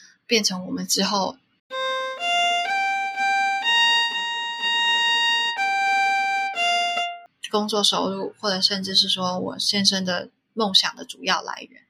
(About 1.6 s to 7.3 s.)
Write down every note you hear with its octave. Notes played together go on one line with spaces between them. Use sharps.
C5
F5
G5
G5
A#5
A#5
A#5
G5
F5